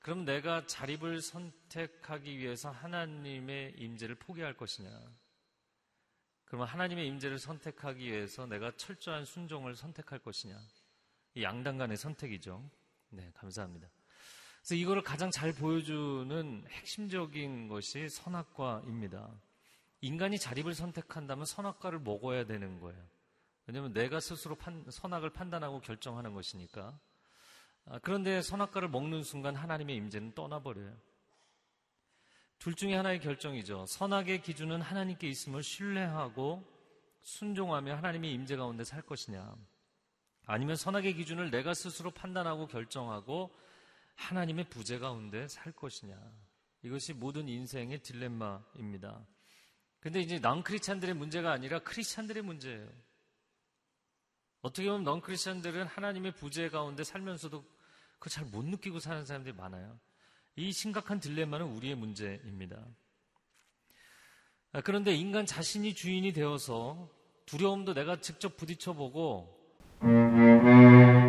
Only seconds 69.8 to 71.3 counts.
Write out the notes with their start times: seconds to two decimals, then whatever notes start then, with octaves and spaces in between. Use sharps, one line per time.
70.02 A#2
70.33 A#2
70.62 B2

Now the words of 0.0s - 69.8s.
그럼 내가 자립을 선택하기 위해서 하나님의 임재를 포기할 것이냐? 그러면 하나님의 임재를 선택하기 위해서 내가 철저한 순종을 선택할 것이냐? 이 양당 간의 선택이죠. 네, 감사합니다. 그래서 이거를 가장 잘 보여주는 핵심적인 것이 선악과입니다. 인간이 자립을 선택한다면 선악과를 먹어야 되는 거예요. 왜냐하면 내가 스스로 판, 선악을 판단하고 결정하는 것이니까. 아, 그런데 선악과를 먹는 순간 하나님의 임재는 떠나버려요. 둘 중에 하나의 결정이죠. 선악의 기준은 하나님께 있음을 신뢰하고 순종하며 하나님의 임재 가운데 살 것이냐. 아니면 선악의 기준을 내가 스스로 판단하고 결정하고 하나님의 부재 가운데 살 것이냐. 이것이 모든 인생의 딜레마입니다. 근데 이제 난 크리스찬들의 문제가 아니라 크리스찬들의 문제예요. 어떻게 보면 넌 크리스찬들은 하나님의 부재 가운데 살면서도 그거 잘 못 느끼고 사는 사람들이 많아요. 이 심각한 딜레마는 우리의 문제입니다. 아, 그런데 인간 자신이 주인이 되어서 두려움도 내가 직접 부딪혀보고